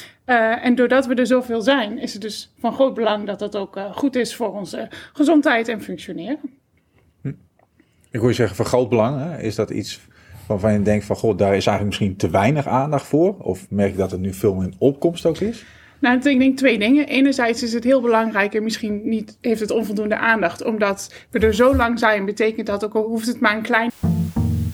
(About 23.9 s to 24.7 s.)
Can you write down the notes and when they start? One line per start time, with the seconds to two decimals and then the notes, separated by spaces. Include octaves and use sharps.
24.03 F#2 E3 F3 A3
24.36 F2 A2 D#3 A#3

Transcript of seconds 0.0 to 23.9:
Uh, en doordat we er zoveel zijn, is het dus van groot belang dat dat ook uh, goed is voor onze gezondheid en functioneren. Hm. Ik hoor je zeggen van groot belang. Hè? Is dat iets waarvan je denkt van, god, daar is eigenlijk misschien te weinig aandacht voor? Of merk je dat het nu veel meer in opkomst ook is? Nou, ik denk twee dingen. Enerzijds is het heel belangrijk en misschien niet, heeft het onvoldoende aandacht. Omdat we er zo lang zijn, betekent dat ook al hoeft het maar een klein